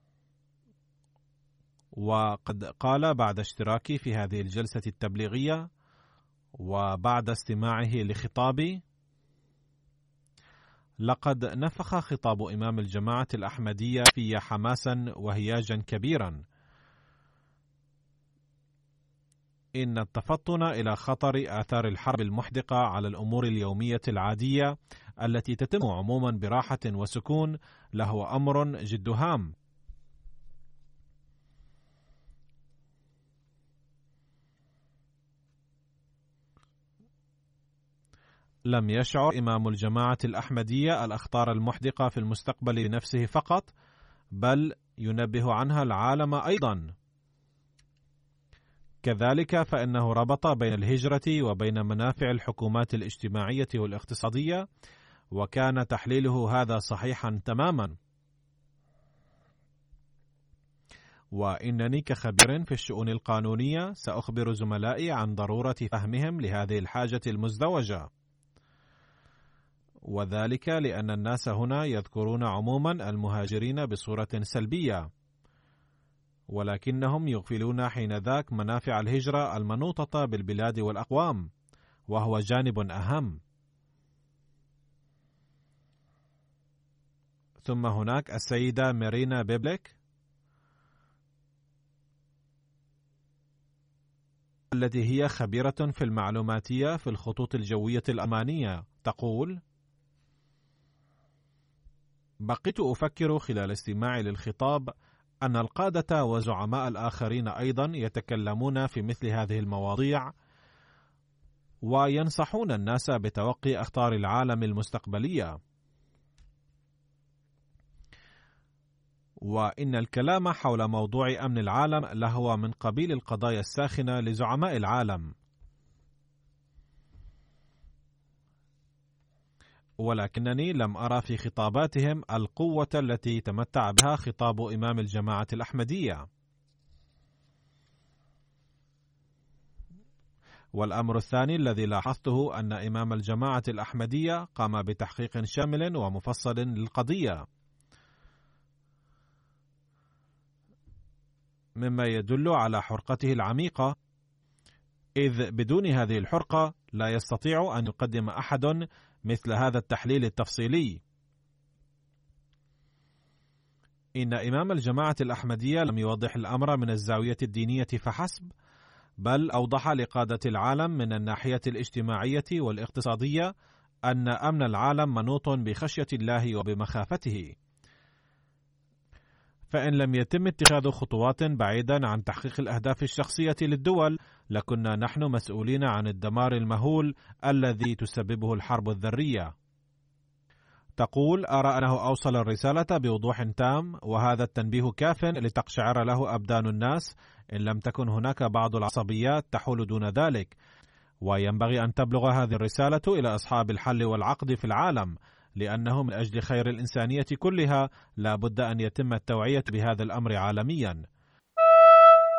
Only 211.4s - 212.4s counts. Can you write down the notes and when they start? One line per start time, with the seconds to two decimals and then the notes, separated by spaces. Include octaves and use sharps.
211.58 E5